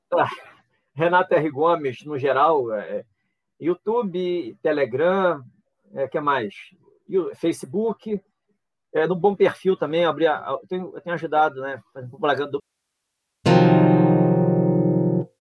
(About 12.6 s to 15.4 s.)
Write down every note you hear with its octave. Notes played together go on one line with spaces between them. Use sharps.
C3 D#3 F3 F#3 D#4